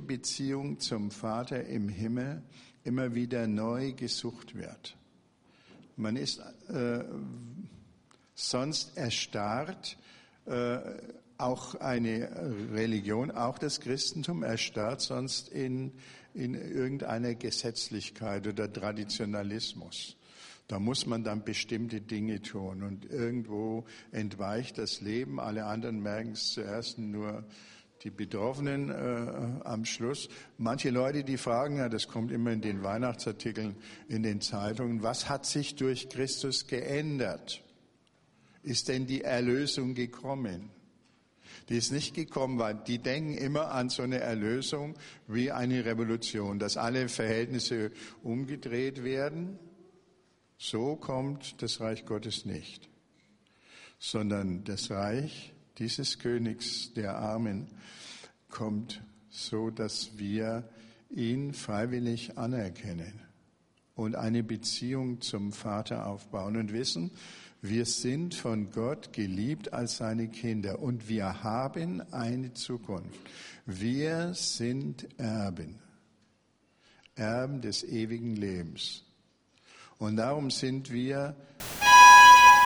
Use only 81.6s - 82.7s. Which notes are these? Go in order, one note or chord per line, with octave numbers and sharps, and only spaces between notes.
G#5 B5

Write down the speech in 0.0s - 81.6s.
Beziehung zum Vater im Himmel immer wieder neu gesucht wird. Man ist äh, sonst erstarrt, äh, auch eine Religion, auch das Christentum erstarrt sonst in, in irgendeiner Gesetzlichkeit oder Traditionalismus. Da muss man dann bestimmte Dinge tun und irgendwo entweicht das Leben. Alle anderen merken es zuerst nur die Betroffenen äh, am Schluss. Manche Leute, die fragen, ja, das kommt immer in den Weihnachtsartikeln, in den Zeitungen, was hat sich durch Christus geändert? Ist denn die Erlösung gekommen? Die ist nicht gekommen, weil die denken immer an so eine Erlösung wie eine Revolution, dass alle Verhältnisse umgedreht werden. So kommt das Reich Gottes nicht, sondern das Reich dieses Königs der Armen kommt so, dass wir ihn freiwillig anerkennen und eine Beziehung zum Vater aufbauen und wissen, wir sind von Gott geliebt als seine Kinder und wir haben eine Zukunft. Wir sind Erben, Erben des ewigen Lebens. Und darum sind wir,